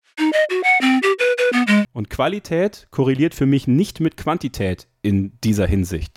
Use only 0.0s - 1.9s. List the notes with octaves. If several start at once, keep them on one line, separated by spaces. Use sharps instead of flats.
D#4
D#5
F#4
F#5
C4
G4
B4
B4
B3
G#3